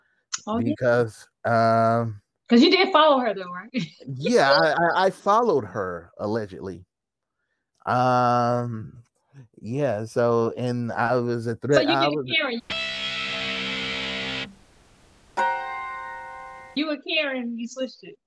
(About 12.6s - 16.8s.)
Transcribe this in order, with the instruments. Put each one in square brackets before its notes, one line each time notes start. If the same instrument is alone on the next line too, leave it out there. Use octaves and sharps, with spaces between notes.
[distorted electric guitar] C2 E5
[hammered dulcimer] C5 F#5 G5 A#5